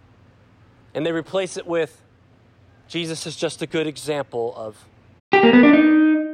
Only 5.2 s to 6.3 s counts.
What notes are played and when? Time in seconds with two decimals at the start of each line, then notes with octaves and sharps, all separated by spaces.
5.33 G4
5.43 A#3
5.53 B3
5.63 D4
5.73 D#4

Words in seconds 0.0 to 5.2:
And they replace it with Jesus is just a good example of